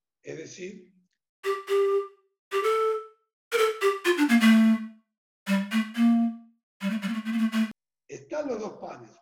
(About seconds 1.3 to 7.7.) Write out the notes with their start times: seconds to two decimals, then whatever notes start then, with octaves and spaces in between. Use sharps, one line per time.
1.44 G4
1.68 G4
2.52 G4
2.63 A4
3.52 A#4
3.58 A4
3.82 G4
4.05 F4
4.17 D4
4.29 A#3
4.41 A3
5.47 G3
5.72 A3
5.95 A#3
6.81 G3
6.90 A3
7.02 G3
7.09 A#3
7.14 A3
7.25 A3
7.33 A#3
7.38 A3
7.52 A3